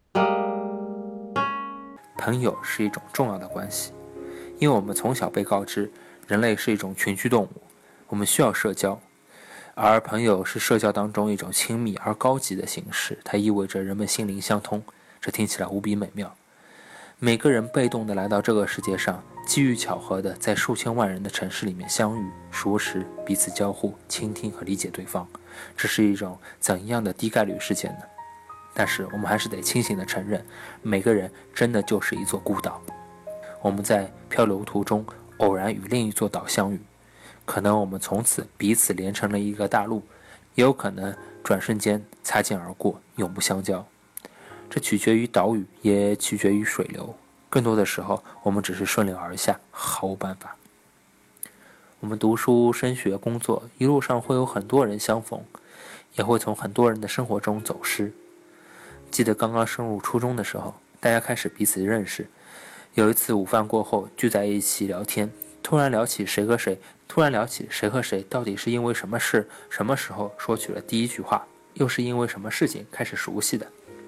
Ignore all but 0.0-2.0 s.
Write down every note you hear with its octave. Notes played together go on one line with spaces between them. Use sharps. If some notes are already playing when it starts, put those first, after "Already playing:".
G3 G#3 A#3
C#4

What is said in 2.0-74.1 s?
朋友是一种重要的关系，因为我们从小被告知，人类是一种群居动物，我们需要社交，而朋友是社交当中一种亲密而高级的形式，它意味着人们心灵相通，这听起来无比美妙。每个人被动地来到这个世界上，机遇巧合地在数千万人的城市里面相遇、熟识、彼此交互、倾听和理解对方，这是一种怎样的低概率事件呢？但是我们还是得清醒地承认，每个人真的就是一座孤岛。我们在漂流途中偶然与另一座岛相遇，可能我们从此彼此连成了一个大陆，也有可能转瞬间擦肩而过，永不相交。这取决于岛屿，也取决于水流。更多的时候，我们只是顺流而下，毫无办法。我们读书、升学、工作，一路上会有很多人相逢，也会从很多人的生活中走失。记得刚刚升入初中的时候，大家开始彼此认识。有一次午饭过后，聚在一起聊天，突然聊起谁和谁，突然聊起谁和谁到底是因为什么事、什么时候说起了第一句话，又是因为什么事情开始熟悉的，